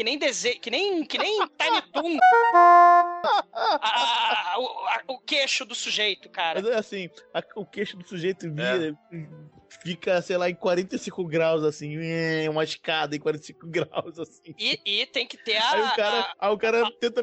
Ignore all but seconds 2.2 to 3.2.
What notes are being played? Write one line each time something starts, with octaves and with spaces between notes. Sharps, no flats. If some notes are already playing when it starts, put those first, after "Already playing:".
F#5
A#4
A#5
F4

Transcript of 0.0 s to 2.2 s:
nem dese... que nem, que nem Tiny Toon,